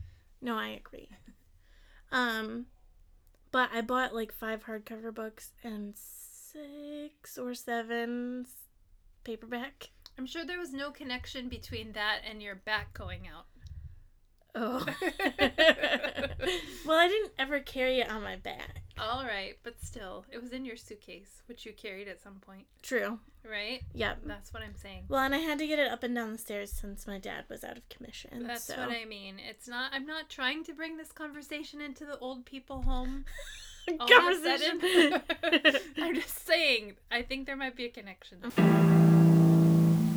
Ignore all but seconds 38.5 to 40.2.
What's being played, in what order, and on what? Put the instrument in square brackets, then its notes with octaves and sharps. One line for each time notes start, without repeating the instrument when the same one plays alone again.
[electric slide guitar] A2 E3 G3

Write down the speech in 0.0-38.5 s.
No, I agree. Um, but I bought like five hardcover books and six or seven paperback. I'm sure there was no connection between that and your back going out. Oh. well, I didn't ever carry it on my back. All right, but still, it was in your suitcase, which you carried at some point, True. right? Yep. That's what I'm saying. Well, and I had to get it up and down the stairs since my dad was out of commission. That's so. what I mean. It's not. I'm not trying to bring this conversation into the old people home. all that said Conversation. I'm just saying. I think there might be a connection there.